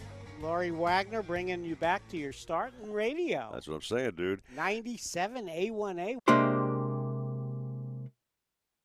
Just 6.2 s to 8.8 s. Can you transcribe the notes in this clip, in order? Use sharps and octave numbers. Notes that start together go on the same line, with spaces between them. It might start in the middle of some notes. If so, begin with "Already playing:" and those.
C3 G#3 A#3 D4 G4 C5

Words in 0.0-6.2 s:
Lori Wagner bringing you back to your start in radio. That's what I'm saying, dude. 97 A1A.